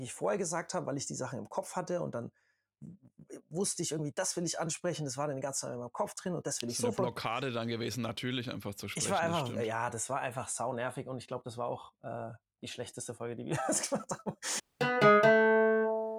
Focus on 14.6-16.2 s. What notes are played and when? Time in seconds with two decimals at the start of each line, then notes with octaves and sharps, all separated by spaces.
14.81 B3
15.01 G#3
15.23 A3